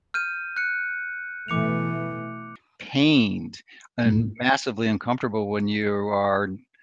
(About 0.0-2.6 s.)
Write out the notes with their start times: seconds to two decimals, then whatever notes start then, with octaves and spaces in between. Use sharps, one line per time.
0.14 F6 G6 D#7
0.57 F#6 C#7
1.48 B2 E3 A3 D6 C#7 F7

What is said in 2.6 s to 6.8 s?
pained and mm-hmm. massively uncomfortable when you are